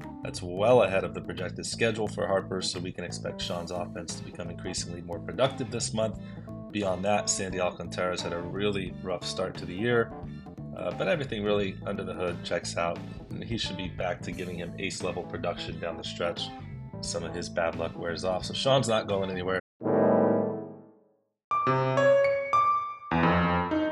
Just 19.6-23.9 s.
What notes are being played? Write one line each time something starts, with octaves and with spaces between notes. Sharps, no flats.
A2 D#3 G3 G#3 B3
D6
C3
C#5
C#7
D6
E2
F2
D#4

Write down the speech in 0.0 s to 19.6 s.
That's well ahead of the projected schedule for Harper, so we can expect Sean's offense to become increasingly more productive this month. Beyond that, Sandy Alcantara's had a really rough start to the year. Uh, but everything really under the hood checks out, and he should be back to giving him ace level production down the stretch. Some of his bad luck wears off, so Sean's not going anywhere.